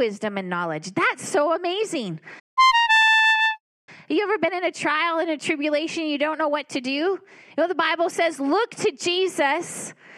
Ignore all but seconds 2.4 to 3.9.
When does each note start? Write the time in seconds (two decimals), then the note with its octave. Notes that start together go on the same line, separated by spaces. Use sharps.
2.58 C6
2.73 A#5
2.88 A5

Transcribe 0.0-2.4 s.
wisdom and knowledge. That's so amazing.